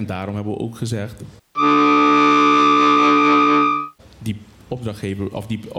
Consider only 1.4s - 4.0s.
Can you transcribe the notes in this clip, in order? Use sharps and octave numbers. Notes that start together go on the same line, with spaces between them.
D3 D6 D#6